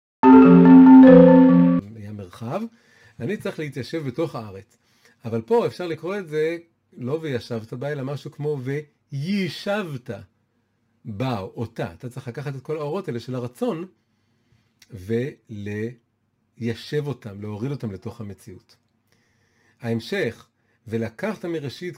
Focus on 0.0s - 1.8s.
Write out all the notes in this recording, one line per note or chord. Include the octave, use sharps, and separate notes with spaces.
C4 G4
A4
F3 G4
C4
C4
C5
F3 B4
C4
F3